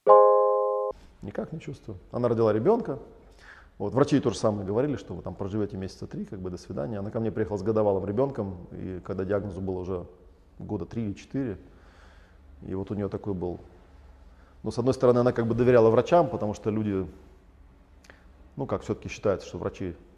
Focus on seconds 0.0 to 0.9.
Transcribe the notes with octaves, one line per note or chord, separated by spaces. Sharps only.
G#4 C5 D#5 G#5 C6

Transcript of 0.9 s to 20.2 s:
Никак не чувствую. Она родила ребенка, вот, врачи то же самое говорили, что вы там проживете месяца три, как бы до свидания. Она ко мне приехала с годовалым ребенком, и когда диагнозу было уже года три или четыре, и вот у нее такой был. Ну, с одной стороны, она как бы доверяла врачам, потому что люди, ну, как все-таки считается, что врачи